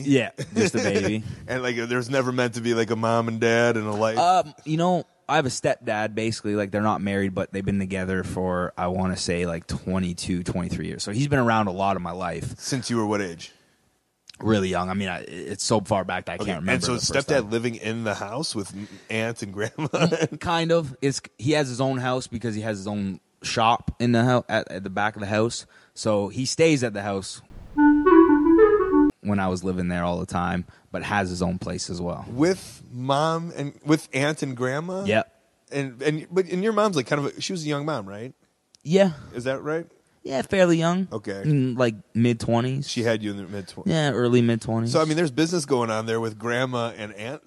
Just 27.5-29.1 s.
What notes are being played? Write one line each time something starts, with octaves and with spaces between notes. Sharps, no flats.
D4
F#4
E4
D4
E4
A4
G#4
F#4
D4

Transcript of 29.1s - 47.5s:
when i was living there all the time but has his own place as well with mom and with aunt and grandma. Yep. And and but and your mom's like kind of a, she was a young mom, right? yeah Is that right? yeah fairly young Okay. Mm, like mid-20s She had you in the mid twenties. yeah early mid-20s So I mean, there's business going on there with grandma and aunt